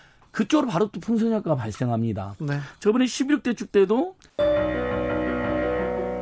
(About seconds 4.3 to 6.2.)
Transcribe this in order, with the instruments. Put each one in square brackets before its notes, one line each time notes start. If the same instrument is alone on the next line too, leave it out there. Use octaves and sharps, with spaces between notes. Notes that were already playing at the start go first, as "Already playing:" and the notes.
[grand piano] B1 [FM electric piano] D5
[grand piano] B1
B3
B1
B1
B2
B1
B3
F#3
F#3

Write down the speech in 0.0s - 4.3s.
그쪽으로 바로 또 풍선 효과가 발생합니다. 네. 저번에 16대 축 때도